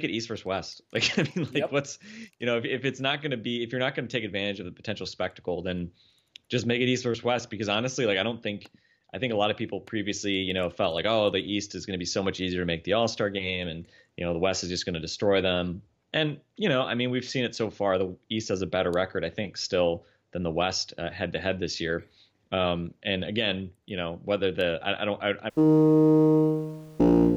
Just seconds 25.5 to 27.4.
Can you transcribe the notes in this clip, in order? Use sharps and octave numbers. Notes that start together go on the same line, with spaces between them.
D#3
A#1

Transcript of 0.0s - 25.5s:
it East versus West. Like I mean, like Yep. what's you know if, if it's not going to be if you're not going to take advantage of the potential spectacle, then just make it East versus West. Because honestly, like I don't think I think a lot of people previously you know felt like oh the East is going to be so much easier to make the All Star game, and you know the West is just going to destroy them. And you know I mean we've seen it so far. The East has a better record, I think, still than the West head to head this year. Um, and again, you know, whether the I, I don't I, I